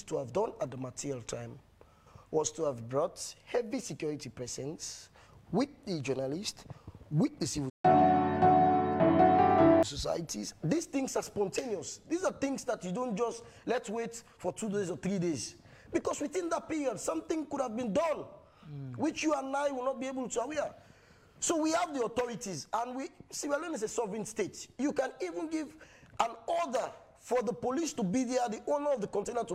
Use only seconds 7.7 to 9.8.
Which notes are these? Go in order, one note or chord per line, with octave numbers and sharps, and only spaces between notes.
F#2 D3 A3 F#4
F#2 D3 A3 F#4
F#2 D3 A3 E4
F#4
G4
D3 A3 E4